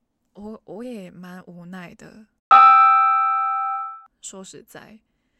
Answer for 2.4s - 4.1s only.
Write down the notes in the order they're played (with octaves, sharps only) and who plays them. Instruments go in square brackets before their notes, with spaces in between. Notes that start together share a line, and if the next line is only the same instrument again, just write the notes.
[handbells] G5 D#6 E6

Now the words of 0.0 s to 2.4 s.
我我也蛮无奈的。